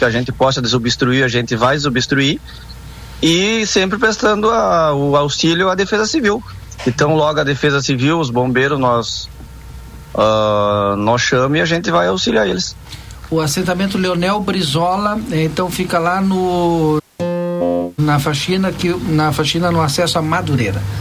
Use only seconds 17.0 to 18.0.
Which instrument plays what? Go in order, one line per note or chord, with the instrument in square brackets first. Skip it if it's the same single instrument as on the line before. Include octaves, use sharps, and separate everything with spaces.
[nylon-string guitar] F3
[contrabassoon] F2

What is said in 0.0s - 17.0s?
a gente possa desobstruir, a gente vai desobstruir. E sempre prestando a- o auxílio à Defesa Civil. Então, logo a Defesa Civil, os bombeiros, nós, ah, nós chamamos e a gente vai auxiliar eles. O assentamento Leonel Brizola, eh, então fica lá no,